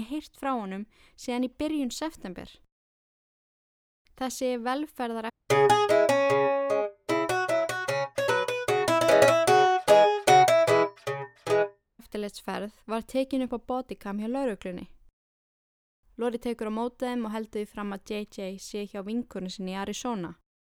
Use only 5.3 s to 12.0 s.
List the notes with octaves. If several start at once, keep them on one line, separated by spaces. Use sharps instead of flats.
C#3 G#4
G#4
G#3 E4
C#4
C#3
G#3
C#3 E4
F#4
F#3 E4
F#4
C#3 C#4
C#5
F#3 B4
B4
C#3 F#4
E4
E4
E3 G#3 C#4
C#4
E4
C#3 F#4
E3 G#3 G#4
C#3 F#4
E4
E3 G#3 E4
C#3
E3 G#3